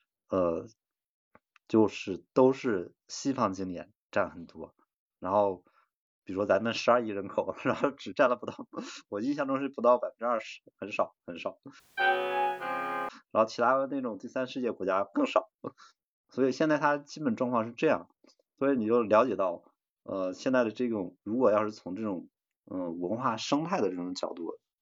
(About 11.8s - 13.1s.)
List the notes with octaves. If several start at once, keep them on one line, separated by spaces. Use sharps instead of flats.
C#3 F#3 B3 G5
G#5
C#3 F3 G#3 C4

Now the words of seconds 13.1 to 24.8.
然后其他的那种第三世界国家更少，所以现在它基本状况是这样，所以你就了解到呃现在的这种如果要是从这种嗯文化生态的这种角度。